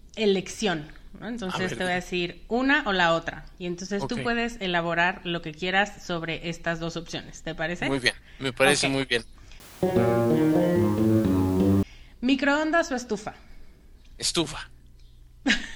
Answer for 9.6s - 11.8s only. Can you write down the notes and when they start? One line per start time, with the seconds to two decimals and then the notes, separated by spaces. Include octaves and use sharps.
9.83 F#3
9.96 A#2
10.30 D#3
10.55 F3
10.76 G#2
10.98 A2
11.25 F#2
11.60 G2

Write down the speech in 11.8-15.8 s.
¿Microondas o estufa? Estufa.